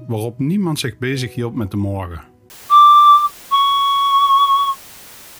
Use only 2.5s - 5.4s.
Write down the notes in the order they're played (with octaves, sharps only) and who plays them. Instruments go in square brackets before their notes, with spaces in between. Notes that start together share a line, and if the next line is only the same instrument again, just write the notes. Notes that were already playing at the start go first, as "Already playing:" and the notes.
[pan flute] D6
C#6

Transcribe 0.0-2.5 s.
waarop niemand zich bezig hield met de morgen.